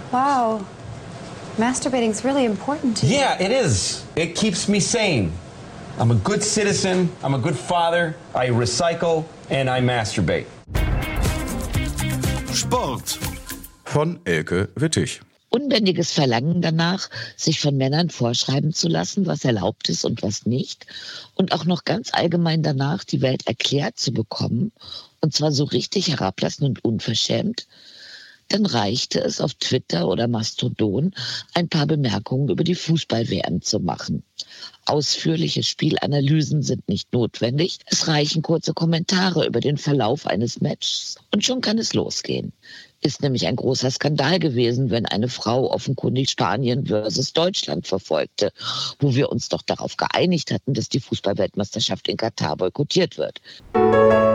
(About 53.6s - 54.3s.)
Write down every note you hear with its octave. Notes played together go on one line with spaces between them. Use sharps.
A2 F#4 A4
A4 C#5
C#5 E5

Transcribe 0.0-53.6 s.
Wow. Masturbating's really important to you. Yeah, it is. It keeps me sane. I'm a good citizen, I'm a good father, I recycle and I masturbate. Sport. Von Elke Wittig. Unbändiges Verlangen danach, sich von Männern vorschreiben zu lassen, was erlaubt ist und was nicht. Und auch noch ganz allgemein danach, die Welt erklärt zu bekommen. Und zwar so richtig herablassend und unverschämt. Dann reichte es auf Twitter oder Mastodon ein paar Bemerkungen über die Fußball-WM zu machen. Ausführliche Spielanalysen sind nicht notwendig. Es reichen kurze Kommentare über den Verlauf eines Matches und schon kann es losgehen. Ist nämlich ein großer Skandal gewesen, wenn eine Frau offenkundig Spanien versus Deutschland verfolgte, wo wir uns doch darauf geeinigt hatten, dass die Fußballweltmeisterschaft in Katar boykottiert wird.